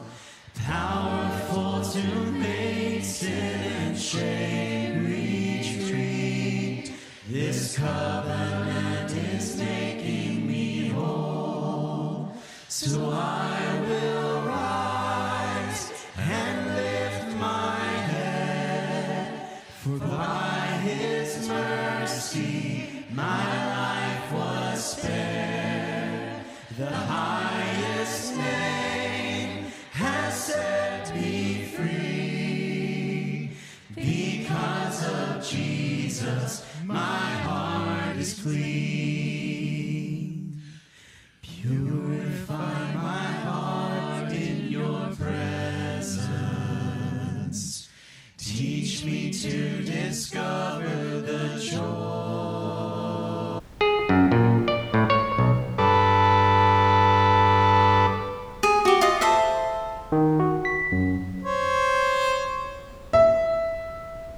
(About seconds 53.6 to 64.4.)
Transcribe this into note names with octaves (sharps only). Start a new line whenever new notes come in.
G#4
F#2
A#2
D5
A2
C#5
B1
G2 A4 B4 D6
G#4
F#4 G4
F4 D#5
A4 C5 E5
D#3
F#4
B6
F#2
C5 C#5
E5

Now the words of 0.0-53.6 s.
to make sin and shame retreat. This covenant is making me whole, so I is clean. Purify my heart in your presence. Teach me to discover the joy,